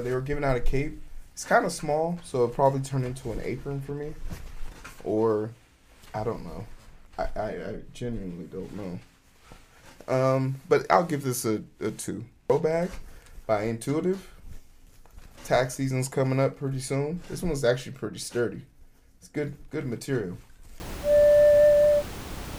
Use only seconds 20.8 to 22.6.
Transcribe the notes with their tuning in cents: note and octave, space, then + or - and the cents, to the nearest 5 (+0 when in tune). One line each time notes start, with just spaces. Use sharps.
D5 +5